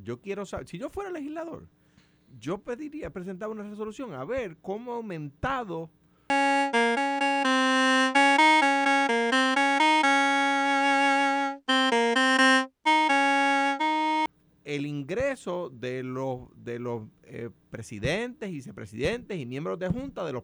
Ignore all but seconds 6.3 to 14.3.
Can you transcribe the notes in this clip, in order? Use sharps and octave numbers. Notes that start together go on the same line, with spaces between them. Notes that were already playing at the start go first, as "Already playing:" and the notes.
Already playing: C#4
A#3
C#4
C#4
C4
C#4
D#4
C#4
C#4
A#3
C4
C#4
D#4
C#4
C4
A#3
C4
C4
D#4
C#4
D#4